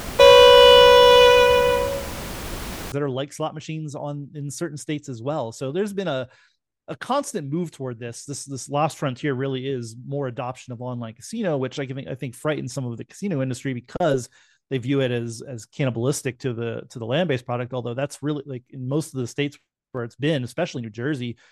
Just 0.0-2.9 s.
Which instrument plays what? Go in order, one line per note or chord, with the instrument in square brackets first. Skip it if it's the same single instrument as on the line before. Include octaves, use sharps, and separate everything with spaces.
[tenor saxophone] B4 [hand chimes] C#5